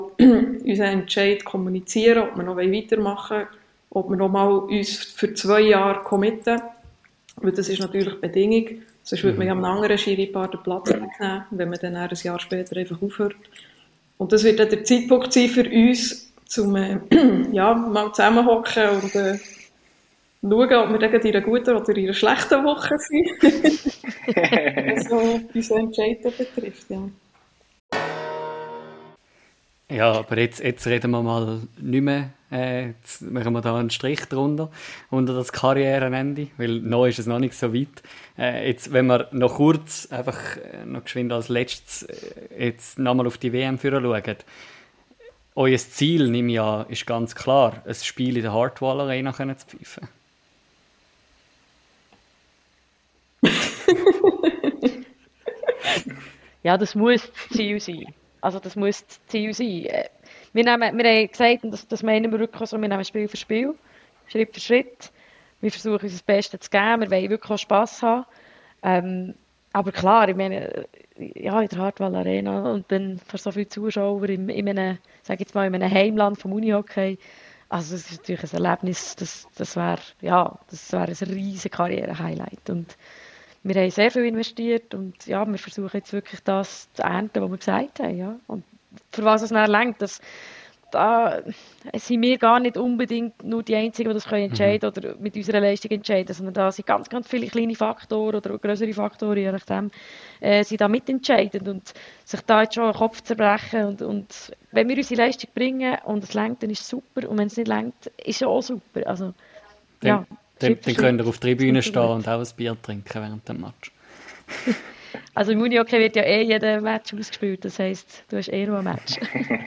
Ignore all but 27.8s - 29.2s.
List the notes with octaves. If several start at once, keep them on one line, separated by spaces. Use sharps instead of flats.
D#2 A#2 C#4 D#4 F4 F#4 A4 A#4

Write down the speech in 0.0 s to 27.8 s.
unseren Entscheid kommunizieren, ob wir noch weitermachen wollen, ob wir noch mal uns für zwei Jahre committen. Weil das ist natürlich die Bedingung. Sonst würde man ja einem anderen Schiripaar den Platz wegnehmen, wenn man dann ein Jahr später einfach aufhört. Und das wird dann der Zeitpunkt sein für uns, um äh, ja, mal zusammenhocken und äh, schauen, ob wir dann in einer guten oder in einer schlechten Woche sind. also, unsere Entscheidung betrifft, ja.